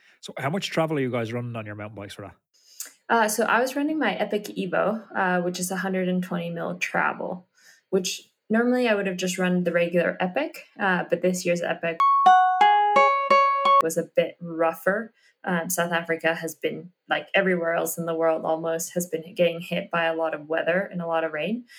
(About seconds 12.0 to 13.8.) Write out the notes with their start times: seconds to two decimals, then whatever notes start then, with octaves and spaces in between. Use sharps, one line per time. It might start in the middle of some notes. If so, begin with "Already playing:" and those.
Already playing: C#6
12.26 F#5
12.61 G#4
12.96 C#5
13.30 C#5
13.65 C#6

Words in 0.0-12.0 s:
So how much travel are you guys running on your mountain bikes for that? Uh, so I was running my Epic Evo, uh, which is 120 mil travel, which normally I would have just run the regular Epic, uh, but this year's Epic